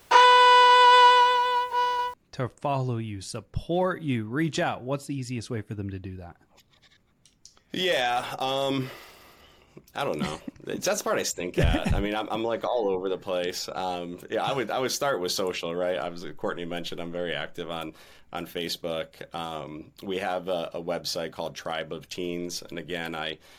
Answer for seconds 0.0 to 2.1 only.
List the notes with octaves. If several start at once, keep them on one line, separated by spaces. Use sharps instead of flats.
B4
B4